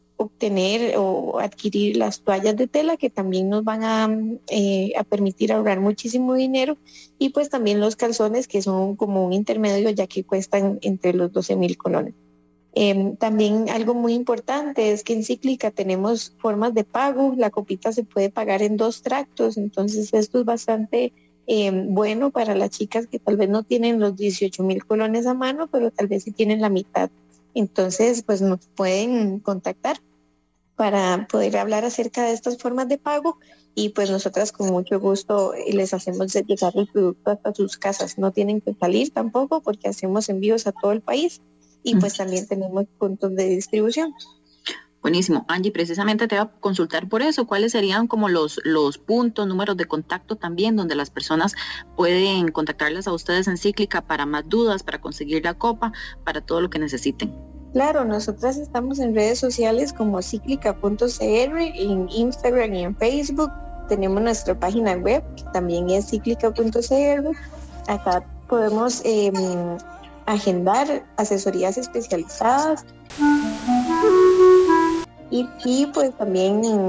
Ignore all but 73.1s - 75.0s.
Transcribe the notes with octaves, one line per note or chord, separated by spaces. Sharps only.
D4
A3
B3
E4
A4
F#4
F#4
E4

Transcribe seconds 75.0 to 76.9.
y, pues también